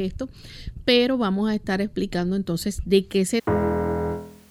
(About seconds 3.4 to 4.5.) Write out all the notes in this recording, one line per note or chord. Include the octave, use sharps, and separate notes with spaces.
E1